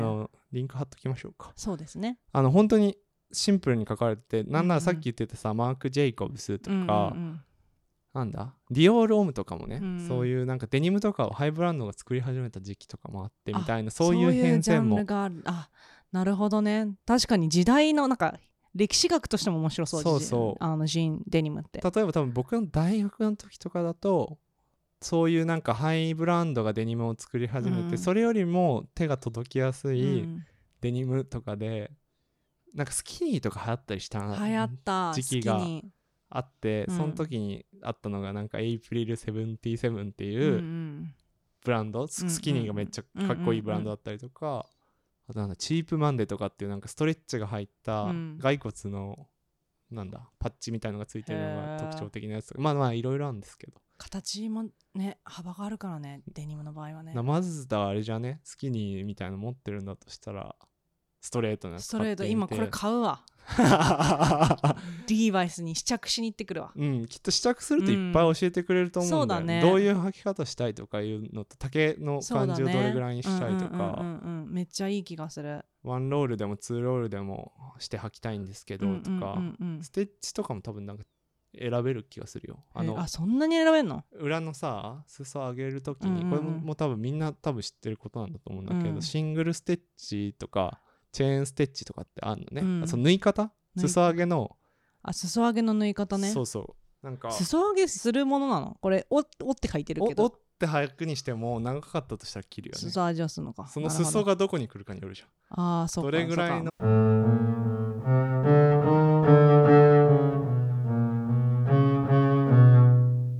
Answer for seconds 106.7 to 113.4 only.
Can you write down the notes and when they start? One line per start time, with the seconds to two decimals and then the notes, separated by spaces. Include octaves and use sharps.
106.81 A2
107.21 A#2
107.62 A2
108.02 C3
108.43 D3
108.83 D#3
109.24 D3
109.64 D3
110.05 C#3
110.44 B2
110.85 A#2
111.26 B2
111.67 C#3
112.06 C#3
112.47 B2